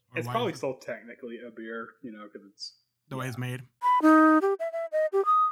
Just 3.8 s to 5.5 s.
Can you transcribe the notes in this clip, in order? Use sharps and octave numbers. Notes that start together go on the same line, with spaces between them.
B5
D#4
G4
E5
E5
D#5
G4
D#6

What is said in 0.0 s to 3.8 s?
it's probably it's still technically a beer, you know, because it's the way it's made.